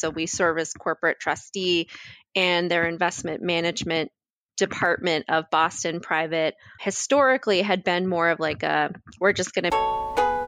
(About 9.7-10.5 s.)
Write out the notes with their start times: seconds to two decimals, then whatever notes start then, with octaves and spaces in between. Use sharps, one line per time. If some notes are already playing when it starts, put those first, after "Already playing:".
9.72 B2 A4 C#5
10.17 B3 G#4 B4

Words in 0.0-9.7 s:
So we service corporate trustee and their investment management department of Boston Private historically had been more of like a we're just going to